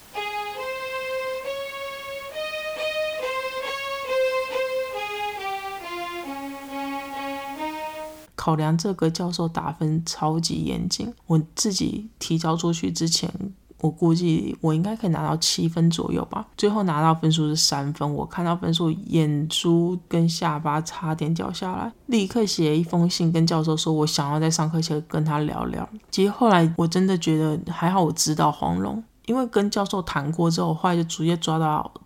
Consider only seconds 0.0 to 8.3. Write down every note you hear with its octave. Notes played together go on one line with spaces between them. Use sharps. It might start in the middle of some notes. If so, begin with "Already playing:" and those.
G#4
C5
C#5
D#5
D#5
C5
C#5
C5
C5
G#4
G4
F4
C#4
C#4
C#4
D#4